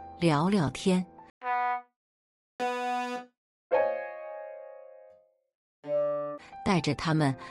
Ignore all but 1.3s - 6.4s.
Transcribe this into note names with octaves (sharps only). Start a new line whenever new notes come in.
B3
B3
F4 C5 C#5 D#5 G#5
D3